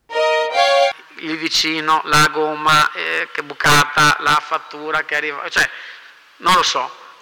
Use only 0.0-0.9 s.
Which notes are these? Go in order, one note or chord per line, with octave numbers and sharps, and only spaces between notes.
A#4 D#5
C#5 F5 G5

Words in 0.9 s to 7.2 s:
il vicino, la gomma eh, che è bucata, la fattura che arriva, cioè non lo so,